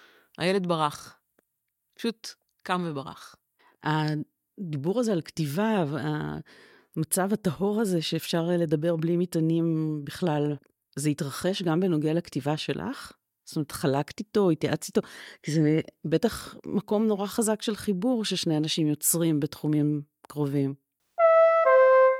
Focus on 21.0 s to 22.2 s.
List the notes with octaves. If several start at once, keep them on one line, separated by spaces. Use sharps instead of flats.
E5
C5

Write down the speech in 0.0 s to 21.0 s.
הילד ברח. פשוט קם וברח. הדיבור הזה על כתיבה, המצב הטהור הזה שאפשר לדבר בלי מטענים בכלל, זה התרחש גם בנוגע לכתיבה שלך? זאת אומרת, חלקת איתו, התייעצת איתו, כי זה בטח מקום נורא חזק של חיבור ששני אנשים יוצרים בתחומים קרובים.